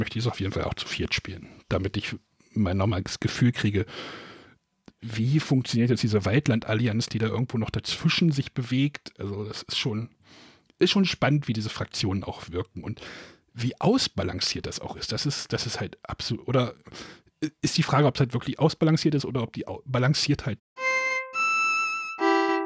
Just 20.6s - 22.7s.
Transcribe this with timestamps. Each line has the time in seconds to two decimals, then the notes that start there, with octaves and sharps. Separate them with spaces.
20.79 C5 C7
21.35 E6
22.20 E4 G4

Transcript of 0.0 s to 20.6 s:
möchte ich es auf jeden Fall auch zu viert spielen, damit ich mein normales Gefühl kriege, wie funktioniert jetzt diese Waldland-Allianz, die da irgendwo noch dazwischen sich bewegt. Also das ist schon, ist schon spannend, wie diese Fraktionen auch wirken und wie ausbalanciert das auch ist. Das ist, das ist halt absolut, oder ist die Frage, ob es halt wirklich ausbalanciert ist oder ob die Balanciertheit